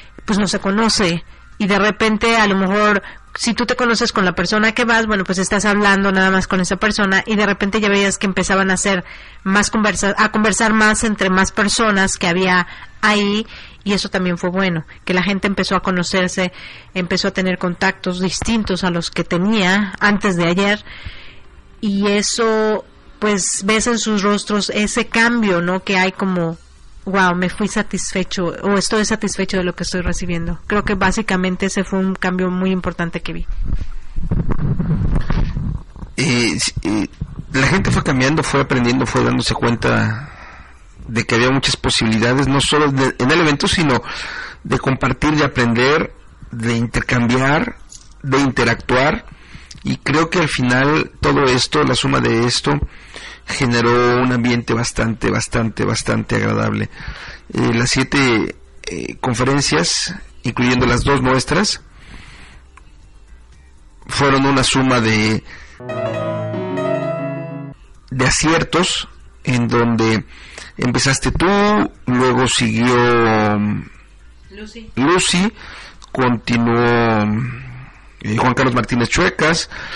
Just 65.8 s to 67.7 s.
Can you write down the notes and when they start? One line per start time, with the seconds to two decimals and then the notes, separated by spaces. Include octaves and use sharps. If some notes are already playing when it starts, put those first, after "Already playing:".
Already playing: B2
65.89 A2 D#5
65.97 E5
66.05 E3 C#5
66.14 D#5
66.21 A2
66.38 A2
66.53 F#3
66.69 C#3
66.77 D#5
66.85 E3 E5
66.94 D#5
67.02 E3 E5
67.18 C#3
67.34 E3
67.50 C#3